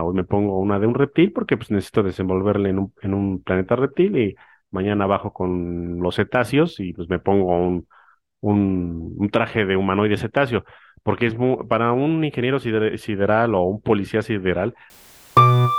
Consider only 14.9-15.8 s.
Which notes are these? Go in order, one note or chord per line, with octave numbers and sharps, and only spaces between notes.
B2 D6